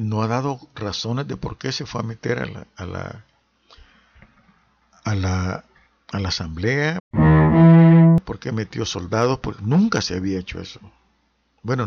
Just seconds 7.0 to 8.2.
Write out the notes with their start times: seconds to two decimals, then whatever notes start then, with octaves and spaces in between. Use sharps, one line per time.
7.16 D#2
7.57 E3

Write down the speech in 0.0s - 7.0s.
no ha dado razones de por qué se fue a meter a la, a la, a la, a la asamblea,